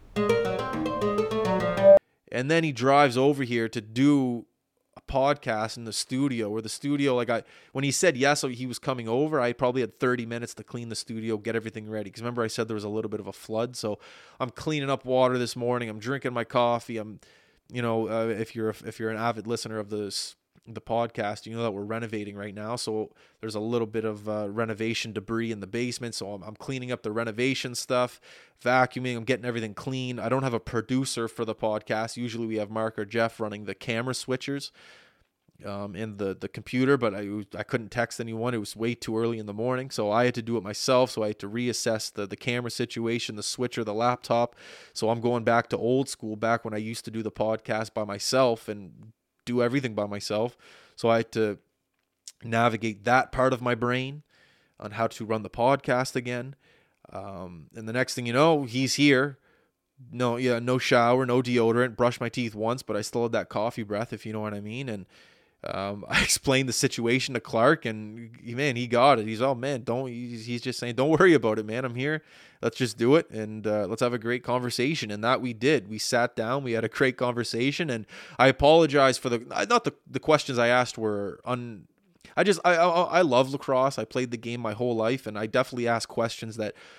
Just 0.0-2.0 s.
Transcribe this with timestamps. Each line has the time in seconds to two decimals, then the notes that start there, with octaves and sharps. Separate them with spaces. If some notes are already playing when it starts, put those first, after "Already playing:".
0.16 G#3
0.29 A#4
0.45 F#3
0.59 C4
0.73 D#2
0.86 C5
1.01 G#3
1.18 A4
1.31 A3
1.45 F#3
1.60 F3
1.77 G3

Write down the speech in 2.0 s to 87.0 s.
and then he drives over here to do a podcast in the studio or the studio like i when he said yes he was coming over i probably had 30 minutes to clean the studio get everything ready. Because remember i said there was a little bit of a flood so i'm cleaning up water this morning i'm drinking my coffee i'm you know uh, if you're if you're an avid listener of this the podcast, you know that we're renovating right now. So there's a little bit of uh, renovation debris in the basement. So I'm, I'm, cleaning up the renovation stuff, vacuuming, I'm getting everything clean. I don't have a producer for the podcast. Usually we have Mark or Jeff running the camera switchers um, in the, the computer, but I, I couldn't text anyone. It was way too early in the morning. So I had to do it myself. So I had to reassess the, the camera situation, the switcher, the laptop. So I'm going back to old school, back when I used to do the podcast by myself and do everything by myself. So I had to navigate that part of my brain on how to run the podcast again. Um, and the next thing you know, he's here. No, yeah, no shower, no deodorant. Brushed my teeth once, but I still had that coffee breath, if you know what I mean. And um, I explained the situation to Clarke, and man, he got it. He's oh man, don't. He's just saying, don't worry about it, man. I'm here. Let's just do it, and uh, let's have a great conversation. And that we did. We sat down. We had a great conversation, and I apologize for the not the the questions I asked were un. I just I, I, I love lacrosse. I played the game my whole life, and I definitely ask questions that